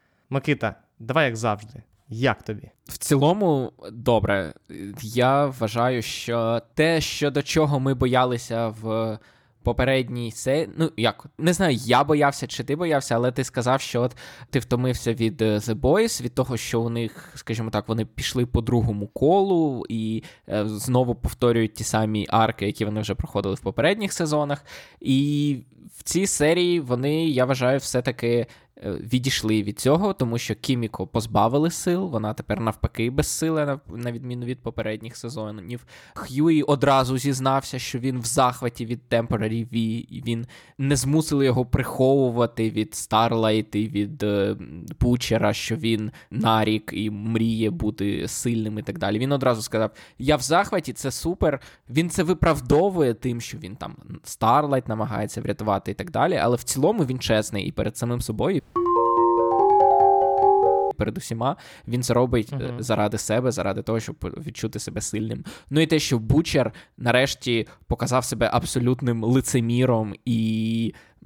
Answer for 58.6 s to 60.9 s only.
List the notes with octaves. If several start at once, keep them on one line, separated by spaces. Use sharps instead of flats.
F4 C#6
C6
A#4 C#5 A#5
C6
F4 A#5
A#4 C#5
G5
G4 G#5
G#5
C#5 G5
F5
G4 G5
C#5
G5
G4 G#5
A#4 C#5 G5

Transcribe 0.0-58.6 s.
Микита, давай як завжди. Як тобі? В цілому, добре. Я вважаю, що те, що до чого ми боялися в попередній се... ну як, не знаю, я боявся чи ти боявся, але ти сказав, що от ти втомився від е, The Boys, від того, що у них, скажімо так, вони пішли по другому колу і е, знову повторюють ті самі арки, які вони вже проходили в попередніх сезонах. І в цій серії вони, я вважаю, все-таки відійшли від цього, тому що Кіміко позбавили сил, вона тепер навпаки безсила, на відміну від попередніх сезонів. Х'юї одразу зізнався, що він в захваті від Temporary V, і він не змусили його приховувати від Starlight і від е, Бучера, що він нарік і мріє бути сильним і так далі. Він одразу сказав: Я в захваті, це супер. Він це виправдовує тим, що він там Starlight намагається врятувати і так далі. Але в цілому він чесний і перед самим собою.